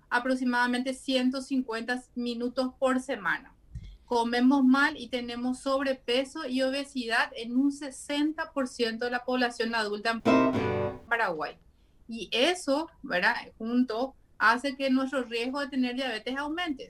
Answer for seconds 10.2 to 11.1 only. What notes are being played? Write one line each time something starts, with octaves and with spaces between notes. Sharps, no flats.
C3 D#4 E4 A#4 C5 E5
G2 B2 D3 G3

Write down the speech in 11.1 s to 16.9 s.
Paraguay. Y eso, ¿verdad? Junto hace que nuestro riesgo de tener diabetes aumente.